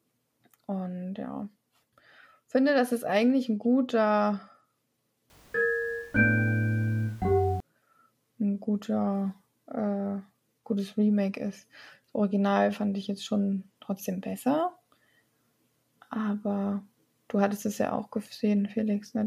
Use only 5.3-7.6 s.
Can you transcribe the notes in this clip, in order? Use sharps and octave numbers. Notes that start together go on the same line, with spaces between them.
A#4 G#6 A6
A2 B3 D4 F#6 G6 D7
F#2 G4 F#5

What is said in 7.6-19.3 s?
ein guter, äh, gutes Remake ist. Das Original fand ich jetzt schon trotzdem besser, aber Du hattest es ja auch gesehen, Felix, ne?